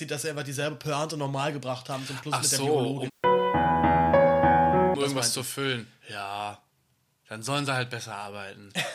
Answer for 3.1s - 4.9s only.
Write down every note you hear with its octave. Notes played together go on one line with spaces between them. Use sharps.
F#3 B4
E2
E2
E2 C#5
E2
F#3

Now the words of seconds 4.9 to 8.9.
das irgendwas zu füllen. Ja, dann sollen sie halt besser arbeiten.